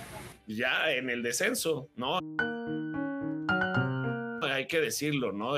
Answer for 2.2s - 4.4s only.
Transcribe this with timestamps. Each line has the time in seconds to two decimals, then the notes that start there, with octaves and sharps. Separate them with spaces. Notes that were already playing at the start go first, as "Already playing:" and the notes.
Already playing: D#3
2.39 A#3 F#6
2.67 D#3
2.94 C#4
3.21 D#3
3.49 F#3 F6
3.61 F#6
3.74 C3 F6
4.04 A#3